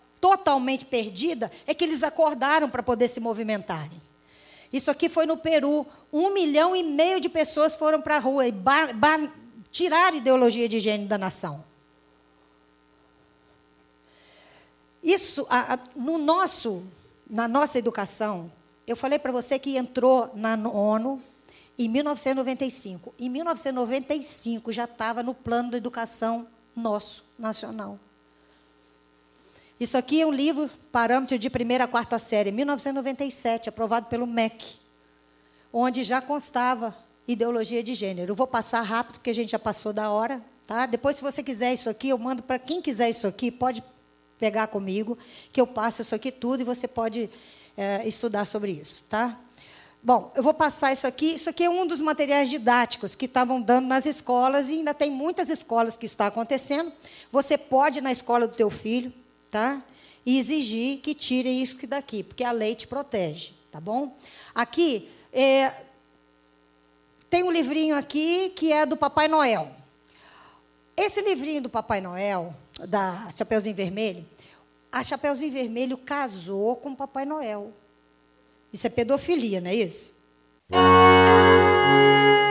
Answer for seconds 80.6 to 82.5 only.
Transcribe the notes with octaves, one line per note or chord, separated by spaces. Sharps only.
F#2 F#4
G#4
C#3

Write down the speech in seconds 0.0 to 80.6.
totalmente perdida, é que eles acordaram para poder se movimentarem. Isso aqui foi no Peru. Um milhão e meio de pessoas foram para a rua e bar, bar, tiraram a ideologia de gênero da nação. Isso, a, a, no nosso, na nossa educação, eu falei para você que entrou na ONU em 1995. Em 1995 já estava no plano de educação nosso, nacional. Isso aqui é um livro, parâmetro de primeira a quarta série, 1997, aprovado pelo MEC, onde já constava ideologia de gênero. Eu vou passar rápido, porque a gente já passou da hora. Tá? Depois, se você quiser isso aqui, eu mando para quem quiser isso aqui, pode pegar comigo, que eu passo isso aqui tudo e você pode é, estudar sobre isso, tá? Bom, eu vou passar isso aqui. Isso aqui é um dos materiais didáticos que estavam dando nas escolas e ainda tem muitas escolas que está acontecendo. Você pode ir na escola do teu filho, tá? E exigir que tirem isso daqui, porque a lei te protege, tá bom? Aqui é, tem um livrinho aqui que é do Papai Noel. Esse livrinho do Papai Noel, da Chapeuzinho Vermelho, a Chapeuzinho Vermelho casou com o Papai Noel. Isso é pedofilia, não é isso?